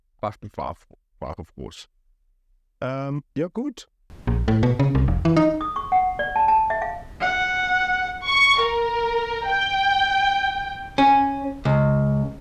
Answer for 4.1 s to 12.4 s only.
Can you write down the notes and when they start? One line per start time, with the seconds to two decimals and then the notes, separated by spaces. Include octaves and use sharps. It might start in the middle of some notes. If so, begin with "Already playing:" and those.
4.27 A#1
4.48 A2
4.63 B2
4.79 C#3
4.95 C2
5.08 F1
5.25 E3
5.37 D#4
5.61 D#6
5.76 C#6
5.92 F#5
6.19 D5
6.36 A5
6.48 A5
6.70 E5
6.82 F5
7.21 F#5
8.26 C#6
8.60 A#4
9.47 G5
10.98 C#4
11.65 C#2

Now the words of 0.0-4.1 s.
war, War, war groß. Ähm, ja, gut.